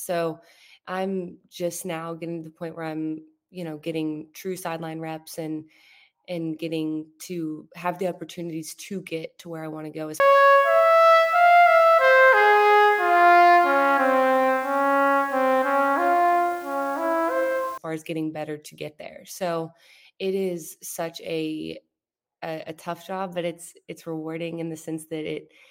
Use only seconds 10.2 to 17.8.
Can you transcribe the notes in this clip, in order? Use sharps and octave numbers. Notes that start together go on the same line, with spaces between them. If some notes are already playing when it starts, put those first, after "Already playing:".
Already playing: C#5
E5
F5
E5
C5
G#4
F4
C#4
C4
C#4
C4
C#4
F4
C#4
E4
C5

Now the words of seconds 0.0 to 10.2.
So I'm just now getting to the point where I'm, you know, getting true sideline reps and and getting to have the opportunities to get to where I want to go as